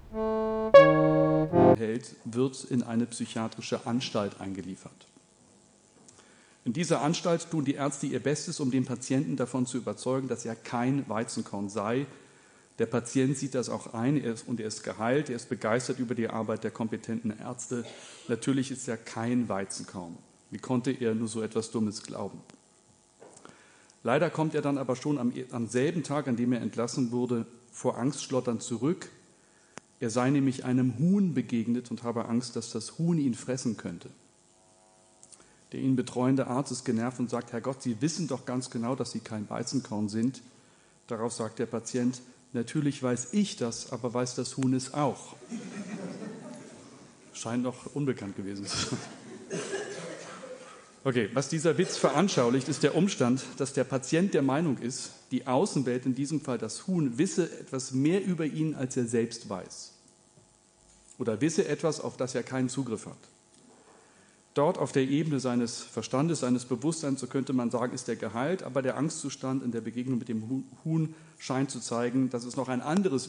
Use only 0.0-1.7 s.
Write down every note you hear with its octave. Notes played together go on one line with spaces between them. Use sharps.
A3
D#3 C#5
G#2 C3 F3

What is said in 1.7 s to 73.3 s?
hält, wird in eine psychiatrische Anstalt eingeliefert. In dieser Anstalt tun die Ärzte ihr Bestes, um den Patienten davon zu überzeugen, dass er kein Weizenkorn sei. Der Patient sieht das auch ein er ist, und er ist geheilt, er ist begeistert über die Arbeit der kompetenten Ärzte. Natürlich ist er kein Weizenkorn. Wie konnte er nur so etwas Dummes glauben? Leider kommt er dann aber schon am, am selben Tag, an dem er entlassen wurde, vor Angst schlotternd zurück. Er sei nämlich einem Huhn begegnet und habe Angst, dass das Huhn ihn fressen könnte. Der ihn betreuende Arzt ist genervt und sagt, Herr Gott, Sie wissen doch ganz genau, dass Sie kein Weizenkorn sind. Darauf sagt der Patient, natürlich weiß ich das, aber weiß das Huhn es auch. Scheint noch unbekannt gewesen zu sein. Okay, was dieser Witz veranschaulicht, ist der Umstand, dass der Patient der Meinung ist, die Außenwelt, in diesem Fall das Huhn, wisse etwas mehr über ihn, als er selbst weiß. Oder wisse etwas, auf das er keinen Zugriff hat. Dort auf der Ebene seines Verstandes, seines Bewusstseins, so könnte man sagen, ist er geheilt, aber der Angstzustand in der Begegnung mit dem Huhn scheint zu zeigen, dass es noch ein anderes